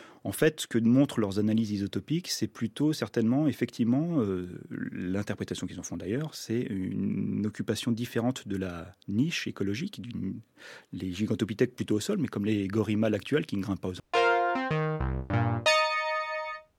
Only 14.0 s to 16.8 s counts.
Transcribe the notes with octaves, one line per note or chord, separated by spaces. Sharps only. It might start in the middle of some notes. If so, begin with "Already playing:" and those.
F4 A#4 C5 F5
C4
D#3
C2
G2 A#2
D#5 A#5 D#6 A6 C#7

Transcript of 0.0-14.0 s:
En fait, ce que montrent leurs analyses isotopiques, c'est plutôt certainement, effectivement, euh, l'interprétation qu'ils en font d'ailleurs, c'est une occupation différente de la niche écologique. Les gigantopithèques plutôt au sol, mais comme les gorilles actuels qui ne grimpent pas aux